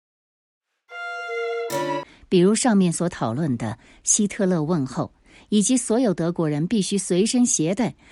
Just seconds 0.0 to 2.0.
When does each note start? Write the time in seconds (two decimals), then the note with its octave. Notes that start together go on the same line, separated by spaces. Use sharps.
0.91 B4 F5
1.27 A#4
1.70 D3 C#4 D4 F4 B5